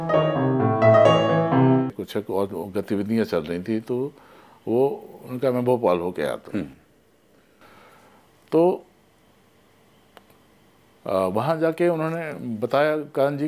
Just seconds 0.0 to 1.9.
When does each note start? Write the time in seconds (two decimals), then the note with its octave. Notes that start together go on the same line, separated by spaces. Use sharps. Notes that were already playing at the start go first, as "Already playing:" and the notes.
Already playing: E3
0.09 D#5
0.14 D#3 C#5
0.36 C3
0.60 A2
0.82 A2 E5
0.94 D#5
1.05 E3 C#5
1.29 E3
1.52 C3